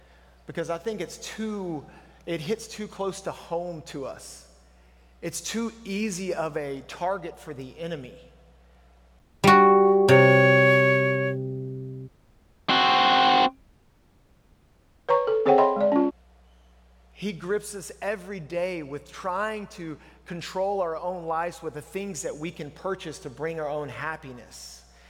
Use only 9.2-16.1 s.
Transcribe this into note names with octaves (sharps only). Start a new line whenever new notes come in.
G3 F#4
C3 C#5
C4 F#4
B4 C#5 A#5 C#6
A4
C4 G#4 C5 C#5 F#5 G5
C#5 D#5 E5 G5 B5 C6
G#3 D5
C#4 F4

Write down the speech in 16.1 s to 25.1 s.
He grips us every day with trying to control our own lives with the things that we can purchase to bring our own happiness